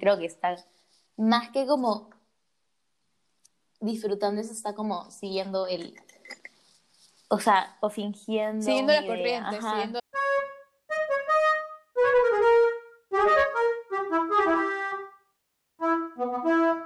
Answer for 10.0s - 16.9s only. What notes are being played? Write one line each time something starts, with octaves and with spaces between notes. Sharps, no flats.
C#5
D#5
C#5
D#5
B4
C#5
B4
A#4
G#4
A#4
G4
G#4
D#5
C#5
A#4
G4
E4
G#4
G4
E4
G4
E4
B3
B3
E4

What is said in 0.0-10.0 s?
creo que está más que como disfrutando eso, está como siguiendo el. O sea, o fingiendo. Siguiendo la idea. corriente, Ajá. siguiendo